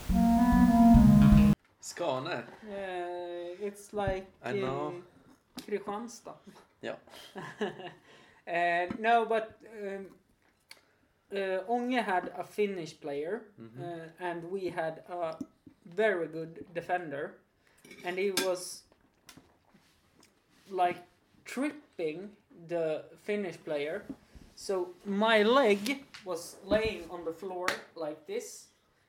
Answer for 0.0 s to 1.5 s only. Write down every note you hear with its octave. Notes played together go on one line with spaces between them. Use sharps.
F#3 A#3
B3
F#3
A#3
C#3 G#3
D#3
C#3
E3
D#3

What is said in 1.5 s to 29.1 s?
Skåne. Uh, it's like I know. Kristianstad. Yeah. uh, no, but um, uh, had a Finnish player, Mhm. uh, and we had a very good defender, and he was like tripping the Finnish player. So my leg was laying on the floor like this,